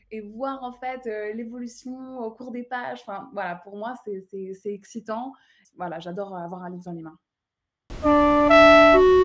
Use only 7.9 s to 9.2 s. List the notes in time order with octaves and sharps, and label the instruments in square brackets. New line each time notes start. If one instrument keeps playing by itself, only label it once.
[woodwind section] D4 [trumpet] D5
[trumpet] E5
[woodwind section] F#4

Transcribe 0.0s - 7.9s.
et voir en fait l'évolution au cours des pages. Enfin, voilà, pour moi, c'est excitant. Voilà, j'adore avoir un livre dans les mains.